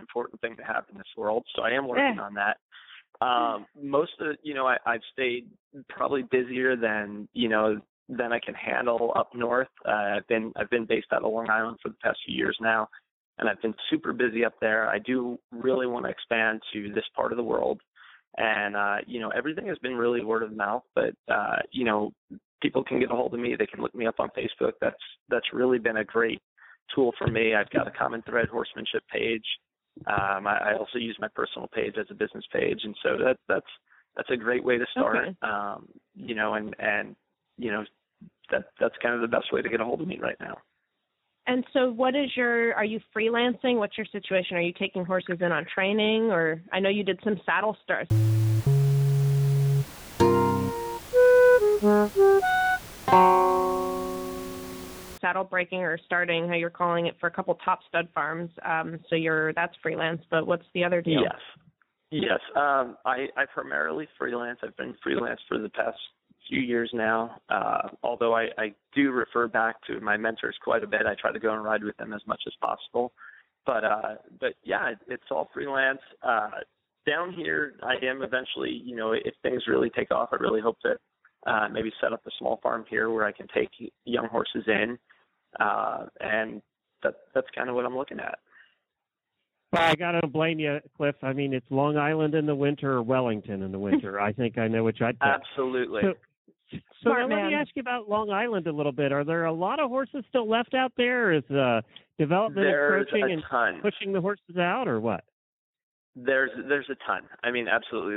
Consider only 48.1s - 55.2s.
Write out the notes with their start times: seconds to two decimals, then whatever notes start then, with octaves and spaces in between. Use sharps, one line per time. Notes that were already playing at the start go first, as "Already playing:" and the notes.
48.11 A2
48.66 C#3
50.20 G2 C3 F4 A#4
51.13 B4
51.60 G#4
51.81 G#3
52.16 G4
52.41 F#5
53.08 F#3 C4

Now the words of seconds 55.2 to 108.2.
saddle breaking or starting how you're calling it for a couple top stud farms. Um so you're that's freelance, but what's the other deal? Yes. Yes. Um, I, I primarily freelance. I've been freelance for the past few years now. Uh, although I, I do refer back to my mentors quite a bit. I try to go and ride with them as much as possible. But uh, but yeah, it, it's all freelance. Uh, down here, I am eventually, you know, if things really take off, I really hope to uh, maybe set up a small farm here where I can take young horses in, uh, and that that's kind of what I'm looking at. Well, I gotta blame you, Cliff. I mean, it's Long Island in the winter or Wellington in the winter. I think I know which I'd pick. Absolutely. So, so now let me ask you about Long Island a little bit. Are there a lot of horses still left out there? Is uh, development There's approaching a and ton. pushing the horses out, or what? There's there's a ton. I mean, absolutely.